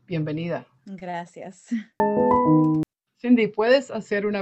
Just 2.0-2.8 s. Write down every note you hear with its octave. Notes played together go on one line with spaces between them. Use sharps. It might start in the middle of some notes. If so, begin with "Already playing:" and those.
Already playing: G#3 A5
B3
B5
D#3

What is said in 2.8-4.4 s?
Cindy, ¿puedes hacer una